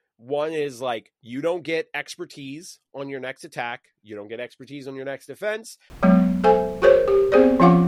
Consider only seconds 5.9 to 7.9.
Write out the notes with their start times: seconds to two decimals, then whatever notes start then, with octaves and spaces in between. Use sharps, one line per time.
6.03 F#3 G#3 B3
6.44 A4 C5 E5 G#5
6.82 F#4 G#4 A#4 C5 C#5
7.08 G4
7.32 B3 C4 G#4 C5 D5
7.60 F3 C#4 F4 F5 F#5 D6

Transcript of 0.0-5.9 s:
One is like you don't get expertise on your next attack, you don't get expertise on your next defense.